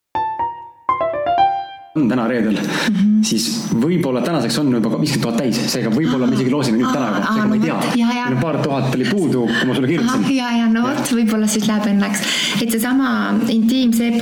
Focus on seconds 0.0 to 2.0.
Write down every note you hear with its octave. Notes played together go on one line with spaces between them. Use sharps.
A5
A#5
C6
E5
D5
F5
G5